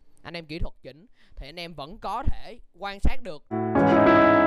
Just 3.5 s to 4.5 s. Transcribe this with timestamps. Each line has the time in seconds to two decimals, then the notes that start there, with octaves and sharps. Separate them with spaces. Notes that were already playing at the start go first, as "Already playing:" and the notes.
Already playing: A2 E4 F#4
3.75 G#2 E3 G#3 C#4
3.92 E4
3.96 D#4
4.06 E4
4.17 D#4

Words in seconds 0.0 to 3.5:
anh em kỹ thuật chỉnh thì anh em vẫn có thể quan sát được.